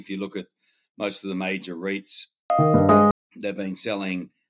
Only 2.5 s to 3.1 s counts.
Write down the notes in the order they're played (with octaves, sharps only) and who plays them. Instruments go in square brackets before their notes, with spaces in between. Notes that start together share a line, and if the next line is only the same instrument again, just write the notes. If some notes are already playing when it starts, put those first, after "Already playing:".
Already playing: [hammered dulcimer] D#5 F5
[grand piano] D#3
G2
[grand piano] G#3 [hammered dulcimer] D#5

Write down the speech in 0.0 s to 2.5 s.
If you look at most of the major REITs,